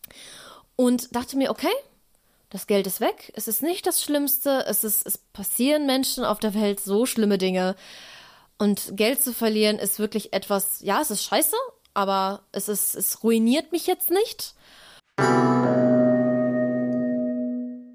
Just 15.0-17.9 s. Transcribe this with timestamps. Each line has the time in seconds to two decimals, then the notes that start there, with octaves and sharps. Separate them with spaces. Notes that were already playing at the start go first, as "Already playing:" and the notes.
15.18 C2 B2 E3 G3 A4 B5
15.63 A1 B3 D#5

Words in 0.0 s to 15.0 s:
und dachte mir, okay, das Geld ist weg, es ist nicht das Schlimmste, es ist, es passieren Menschen auf der Welt so schlimme Dinge. Und Geld zu verlieren ist wirklich etwas, ja, es ist scheiße, aber es ist, es ruiniert mich jetzt nicht.